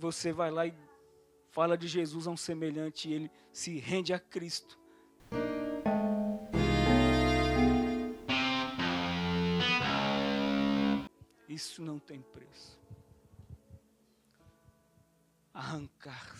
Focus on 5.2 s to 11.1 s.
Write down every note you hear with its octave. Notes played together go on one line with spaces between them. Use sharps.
A#3 D4 D#4
G#3 A3 C4 G5
C2 E3 G#3 B3 D#4 F4 F5
A3 B3 A4 C#5
B3 G#4 F#5
C3
F2
B3
C#2